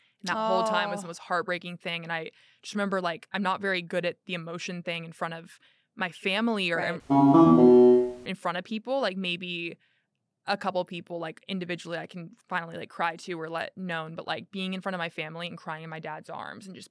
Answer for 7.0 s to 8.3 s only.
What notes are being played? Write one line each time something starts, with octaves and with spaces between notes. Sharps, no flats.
C#3
C#3
E3
E2
B2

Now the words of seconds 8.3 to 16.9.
in front of people. Like maybe a couple people like individually I can finally like cry to or let known, but like being in front of my family and crying in my dad's arms and just